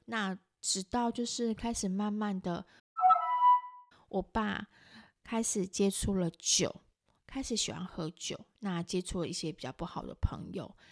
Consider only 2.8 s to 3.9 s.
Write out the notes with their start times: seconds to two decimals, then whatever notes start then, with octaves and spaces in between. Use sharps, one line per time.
2.97 E6
3.02 F#5
3.08 E6
3.13 F5
3.19 B5